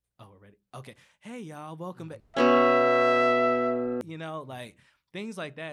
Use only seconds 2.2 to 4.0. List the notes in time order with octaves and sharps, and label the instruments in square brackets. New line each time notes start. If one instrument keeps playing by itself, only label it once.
[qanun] B2 B3 C#4 [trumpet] E5